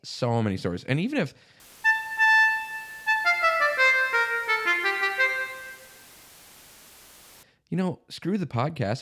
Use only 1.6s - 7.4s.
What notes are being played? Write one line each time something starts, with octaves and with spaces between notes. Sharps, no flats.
A5
A5
A5
F5
E5
D5
C5
A#4
A4
F4
G4
G4
C5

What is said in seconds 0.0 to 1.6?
so many stories, and even if